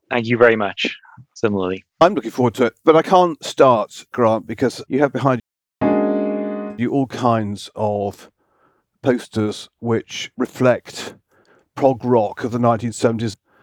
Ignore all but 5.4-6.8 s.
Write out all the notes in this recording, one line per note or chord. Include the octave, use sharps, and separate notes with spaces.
G#3 A#3 C#4 D4 F#4 G#4